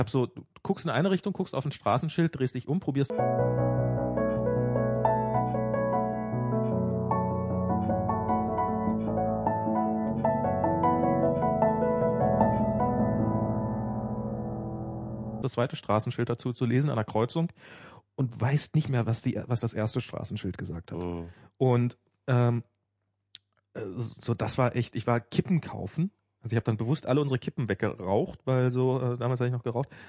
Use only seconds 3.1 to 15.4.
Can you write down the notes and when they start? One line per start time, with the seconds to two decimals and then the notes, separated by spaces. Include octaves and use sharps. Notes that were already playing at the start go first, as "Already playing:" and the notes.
Already playing: A3 B4 E5
3.18 B2 C#5 F#5
3.39 B1 B4
3.58 B1 C#5
3.77 B1
3.97 B1 C#5
4.16 A3 C#5
4.36 B1
4.46 B4
4.56 B2
4.76 A3 C#5
4.96 A3
5.05 E5 A5
5.15 A3
5.34 B1 F#5 B5
5.54 A3 C#5
5.74 B1 C#5
5.93 A3 F#5 B5
6.13 A3
6.32 B2
6.52 A3
6.71 F#2
6.91 A3
7.11 F#2 A5 C#6
7.31 F#2
7.50 F#2
7.69 A2 F#5 B5
7.89 A1 C#5 F#5
8.09 A3 A5 C#6
8.28 A2 F#5 B5
8.48 A3
8.57 F#5 B5
8.68 A3
8.87 A1
9.07 A1
9.17 C#5 F#5
9.27 A3
9.46 A1 E5 A5
9.66 A2
9.75 F#5 B5
9.85 A3
10.06 F#1
10.24 B3 E5 A5
10.44 F#2 C#5 F#5
10.63 E3 E5 A5
10.83 B3 F#5 B5
11.03 F#1 C#5 F#5
11.22 E2 B4 E5
11.42 A3 F#5 B5
11.62 A3 E5 A5
11.81 A3 B4
12.01 E1 B4 E5
12.20 E1 C#5 F#5
12.40 A1 E5 A5
12.59 A1
12.79 B3 F#5 B5
12.99 A1
13.19 A2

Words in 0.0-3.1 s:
habe so, du guckst in eine Richtung, guckst auf ein Straßenschild, drehst dich um, probierst